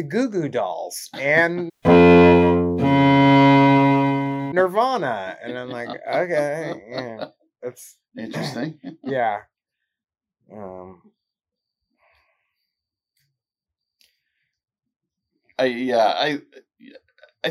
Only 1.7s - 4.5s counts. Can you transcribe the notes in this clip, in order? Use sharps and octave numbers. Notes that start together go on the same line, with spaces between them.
F2
C#3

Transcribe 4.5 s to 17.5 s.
Nirvana, and I'm like, okay, yeah, that's Interesting. yeah. Um, I yeah I I